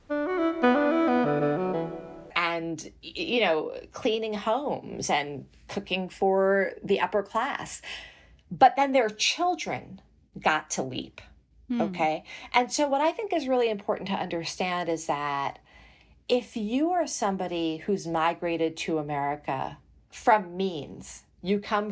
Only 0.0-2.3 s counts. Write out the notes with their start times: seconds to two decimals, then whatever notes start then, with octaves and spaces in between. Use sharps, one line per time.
0.10 D4
0.27 F#4
0.38 E4
0.63 B3
0.75 D4
0.91 E4
1.08 B3
1.25 D3
1.41 D3
1.57 F#3
1.73 E3